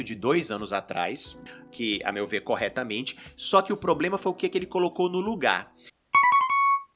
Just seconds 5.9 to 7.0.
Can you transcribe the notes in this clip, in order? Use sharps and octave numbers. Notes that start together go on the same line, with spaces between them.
C#6
B5
C#6
C6
C#6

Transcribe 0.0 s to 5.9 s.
de dois anos atrás, que, a meu ver, corretamente. Só que o problema foi o que, que ele colocou no lugar.